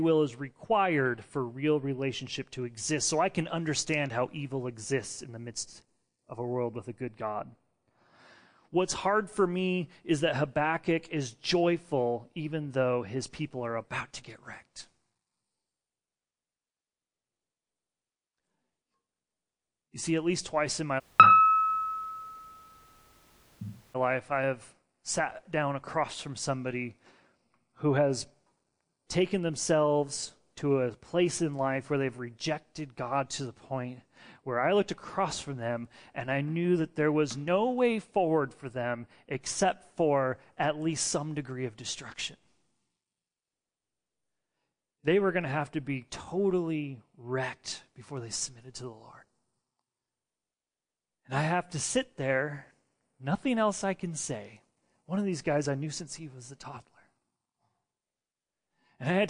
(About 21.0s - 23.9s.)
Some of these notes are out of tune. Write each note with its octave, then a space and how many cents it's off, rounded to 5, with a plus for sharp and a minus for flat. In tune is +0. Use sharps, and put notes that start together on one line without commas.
E6 -35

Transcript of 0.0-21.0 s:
will is required for real relationship to exist. So I can understand how evil exists in the midst of a world with a good God. What's hard for me is that Habakkuk is joyful even though his people are about to get wrecked. You see, at least twice in my